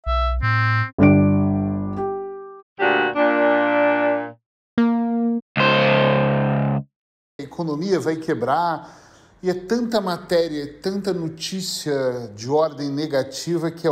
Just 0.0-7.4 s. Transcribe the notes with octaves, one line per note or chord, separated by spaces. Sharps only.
B1 E5
A2 C4
G1 G3 D4 D7
G4
D2 A#2 D4 F#4 G4
A#2 D4
A#3
C#2 C5